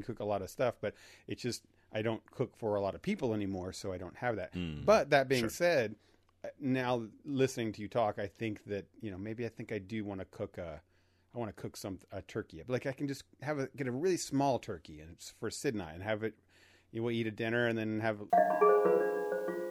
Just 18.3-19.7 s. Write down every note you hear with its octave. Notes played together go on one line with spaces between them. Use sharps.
F5
D4 D#5
D4 B5
G#4 G#5
C5
F4 B4 B5
D4
D4
C5
F4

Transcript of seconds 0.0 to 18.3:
cook a lot of stuff, but it's just I don't cook for a lot of people anymore, so I don't have that. But that being said, uh, now listening to you talk, I think that you know maybe I think I do want to cook a. I want to cook some a turkey. Like I can just have a get a really small turkey and it's for Sid and I and have it. You will eat a dinner and then have